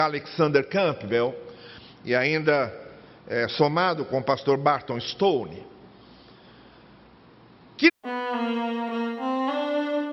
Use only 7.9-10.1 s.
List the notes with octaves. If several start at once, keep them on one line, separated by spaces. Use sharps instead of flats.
B3
A#3
A#3
C4
D4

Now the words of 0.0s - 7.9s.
Alexander Campbell, e ainda é, somado com o pastor Barton Stone, que